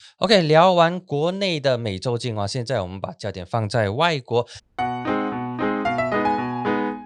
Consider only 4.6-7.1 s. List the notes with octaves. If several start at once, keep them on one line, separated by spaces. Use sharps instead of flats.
B2 F#5
G#3 C4 D#4
B2
G#3 C4 D#4
B2 F5
E5
G#3 B3 D#4 D#5
G#5
B2
G#3 B3 D#4